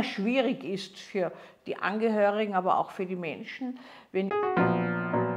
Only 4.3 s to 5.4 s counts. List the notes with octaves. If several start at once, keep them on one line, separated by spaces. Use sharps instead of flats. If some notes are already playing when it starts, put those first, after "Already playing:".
G#4
F#4
A#1 A#2 F3 F#3 B3 F4
A#2 F#3 B3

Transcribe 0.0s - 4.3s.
schwierig ist für die Angehörigen, aber auch für die Menschen, wenn